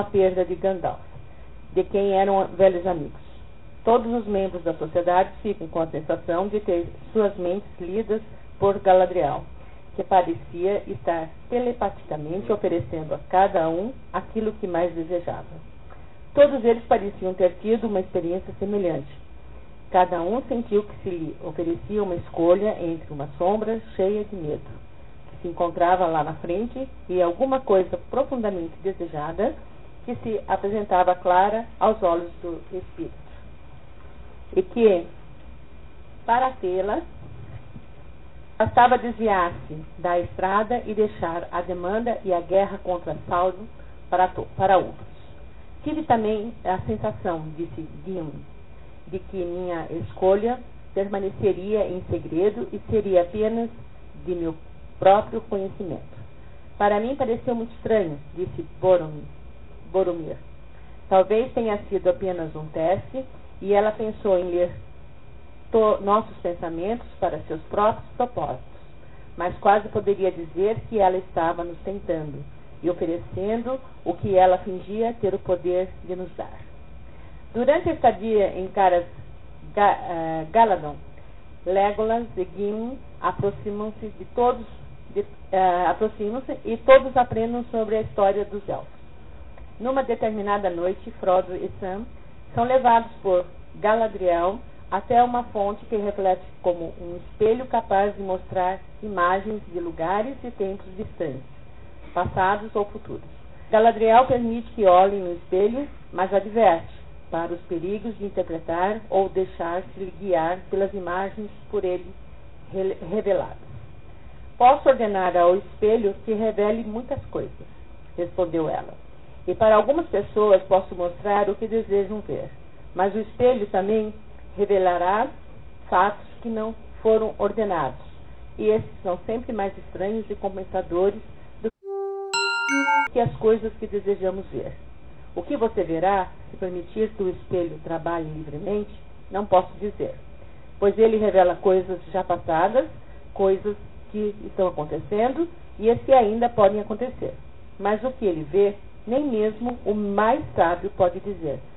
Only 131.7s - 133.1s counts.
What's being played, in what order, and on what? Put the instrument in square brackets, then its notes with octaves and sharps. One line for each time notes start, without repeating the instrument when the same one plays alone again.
[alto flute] G4
[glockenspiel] A#5 F6 F7
[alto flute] C#4 [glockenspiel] G6 C#7
[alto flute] A5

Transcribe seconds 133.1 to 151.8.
que as coisas que desejamos ver. O que você verá, se permitir que o espelho trabalhe livremente, não posso dizer, pois ele revela coisas já passadas, coisas que estão acontecendo e as que ainda podem acontecer. Mas o que ele vê, nem mesmo o mais sábio pode dizer.